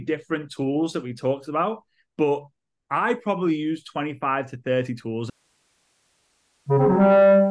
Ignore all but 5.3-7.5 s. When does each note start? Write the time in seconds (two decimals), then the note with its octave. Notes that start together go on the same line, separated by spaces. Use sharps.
6.69 C#3
6.78 C4
6.87 F#3
6.96 G3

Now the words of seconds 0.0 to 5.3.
different tools that we talked about, but I probably use 25 to 30 tools